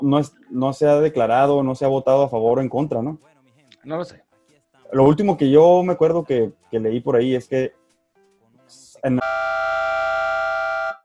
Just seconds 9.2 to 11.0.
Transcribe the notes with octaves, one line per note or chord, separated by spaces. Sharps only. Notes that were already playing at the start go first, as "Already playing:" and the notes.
E5 G5 D6 F6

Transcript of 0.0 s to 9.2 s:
no, es, no se ha declarado, no se ha votado a favor o en contra, ¿no? No lo sé. Lo último que yo me acuerdo que, que leí por ahí es que en